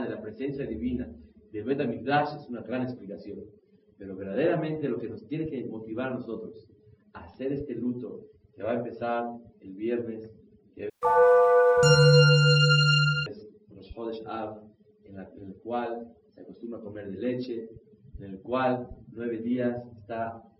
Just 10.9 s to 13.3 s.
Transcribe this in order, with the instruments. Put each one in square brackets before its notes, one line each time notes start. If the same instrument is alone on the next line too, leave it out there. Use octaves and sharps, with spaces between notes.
[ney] B4 [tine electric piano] F5 A5 D6
[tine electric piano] D3 [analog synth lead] F6